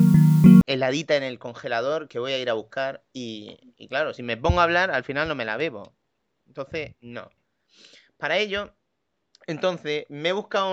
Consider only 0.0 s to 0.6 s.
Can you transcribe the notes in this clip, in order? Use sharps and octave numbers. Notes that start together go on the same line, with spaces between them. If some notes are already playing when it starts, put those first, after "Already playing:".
Already playing: D#3 F#3 A#3
D#3
F#3 A#3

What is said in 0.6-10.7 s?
heladita en el congelador que voy a ir a buscar y, y claro, si me pongo a hablar, al final no me la bebo. Entonces, no. Para ello, entonces, me he buscado